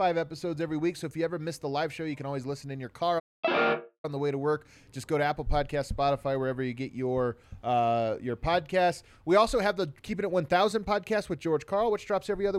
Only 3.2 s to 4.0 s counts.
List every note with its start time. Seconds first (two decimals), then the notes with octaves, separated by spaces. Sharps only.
3.44 E5
3.48 F4
3.51 C#5
3.54 D5
3.57 A#4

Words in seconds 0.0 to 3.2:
five episodes every week. So if you ever miss the live show you can always listen in your car